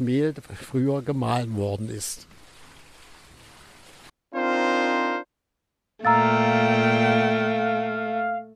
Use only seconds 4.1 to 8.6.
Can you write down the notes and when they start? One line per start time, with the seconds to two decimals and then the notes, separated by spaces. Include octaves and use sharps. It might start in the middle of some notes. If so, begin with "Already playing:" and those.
4.35 C4 D4 D#4 F4 A#4 C5
6.05 A#2 A3 F5 G5 A#5 E6 A6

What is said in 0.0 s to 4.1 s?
Mehl früher gemahlen worden ist.